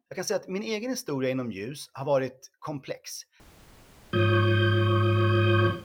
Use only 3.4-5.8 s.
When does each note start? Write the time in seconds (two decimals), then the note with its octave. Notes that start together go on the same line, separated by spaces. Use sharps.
4.13 G#2 F3 C#5 D#6 G6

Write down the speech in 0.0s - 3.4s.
Jag kan säga att min egen historia inom ljus har varit komplex.